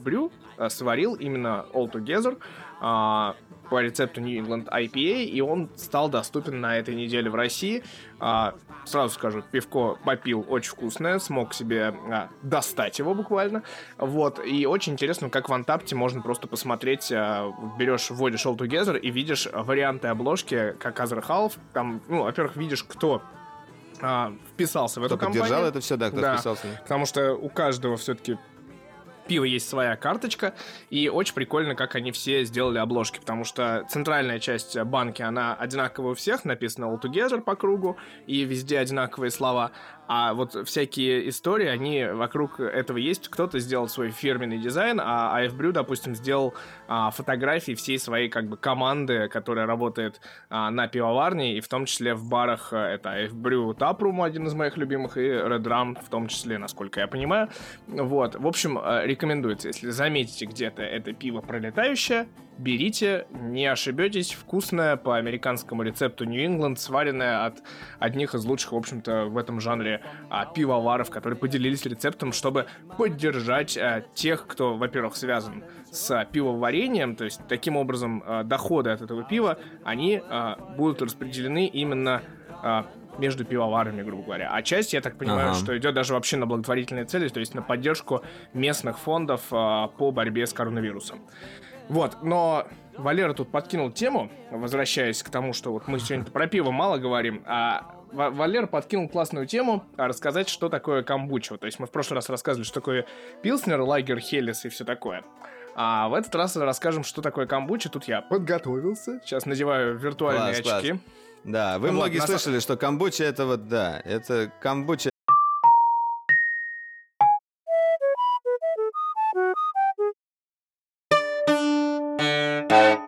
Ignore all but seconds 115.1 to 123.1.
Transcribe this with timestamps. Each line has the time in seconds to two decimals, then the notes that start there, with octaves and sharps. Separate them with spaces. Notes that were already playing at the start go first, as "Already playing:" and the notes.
115.28 D6
115.64 A#5
116.29 A#6
117.21 G#5
117.68 E5
118.01 C#5
118.17 B5
118.45 B4
118.62 E5
118.77 A4
118.94 D#6
119.16 A5
119.34 F#4
119.55 D#6
119.75 G5
119.98 G#4
121.11 D5
121.47 D4
122.19 D3
122.70 G#2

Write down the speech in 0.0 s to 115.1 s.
Brew э, сварил именно All Together э, по рецепту New England IPA, и он стал доступен на этой неделе в России. А, сразу скажу, пивко попил очень вкусное, смог себе а, достать его буквально. Вот, и очень интересно, как в Антапте можно просто посмотреть, а, берешь, вводишь All Together и видишь варианты обложки, как Half. Там, ну, во-первых, видишь, кто а, вписался в кто эту компанию. поддержал это все, да, кто да, вписался. Потому что у каждого все-таки пива есть своя карточка, и очень прикольно, как они все сделали обложки, потому что центральная часть банки, она одинаковая у всех, написано all together по кругу, и везде одинаковые слова, а вот всякие истории, они вокруг этого есть. Кто-то сделал свой фирменный дизайн, а AF Brew, допустим, сделал а, фотографии всей своей как бы команды, которая работает а, на пивоварне, и в том числе в барах а, это AF Brew Taproom, один из моих любимых, и Red Rum в том числе, насколько я понимаю. Вот, в общем, а, рекомендуется, если заметите где-то это пиво пролетающее, берите, не ошибетесь, вкусное по американскому рецепту New England, сваренное от одних из лучших, в общем-то, в этом жанре а, пивоваров, которые поделились рецептом, чтобы поддержать а, тех, кто, во-первых, связан с пивоварением, то есть таким образом а, доходы от этого пива, они а, будут распределены именно а, между пивоварами, грубо говоря. А часть, я так понимаю, ага. что идет даже вообще на благотворительные цели, то есть на поддержку местных фондов а, по борьбе с коронавирусом. Вот, но Валера тут подкинул тему, возвращаясь к тому, что вот мы сегодня про пиво мало говорим, а Валер подкинул классную тему а рассказать, что такое камбуча. То есть мы в прошлый раз рассказывали, что такое пилснер, лагер, хелес и все такое. А в этот раз расскажем, что такое камбуча. Тут я подготовился. Сейчас надеваю виртуальные класс, очки. Класс. Да, вы вот, многие на... слышали, что камбуча это вот, да, это камбуча